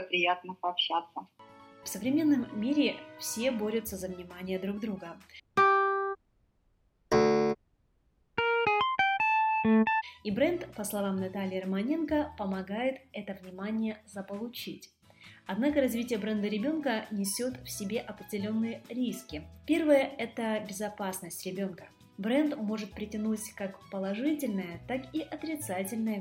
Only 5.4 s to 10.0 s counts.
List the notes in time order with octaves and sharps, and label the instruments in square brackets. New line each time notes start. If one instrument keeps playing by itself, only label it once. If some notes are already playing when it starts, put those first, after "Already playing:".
[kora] G4
[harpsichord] D2
[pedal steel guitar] A#4
G#4
C6
G5
A5
A3
A5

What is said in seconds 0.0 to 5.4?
приятно пообщаться. В современном мире все борются за внимание друг друга.